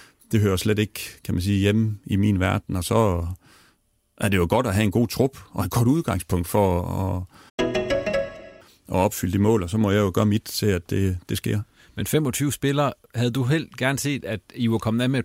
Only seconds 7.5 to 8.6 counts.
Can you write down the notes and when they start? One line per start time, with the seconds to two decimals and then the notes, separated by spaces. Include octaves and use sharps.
7.59 B2 E4 G#4
7.75 G#3 F#4
7.90 D4 C#5 E5
8.07 G#3
8.14 C#5 E5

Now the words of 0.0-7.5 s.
det hører slet ikke, kan man sige, hjemme i min verden, og så er det jo godt at have en god trup og et godt udgangspunkt for at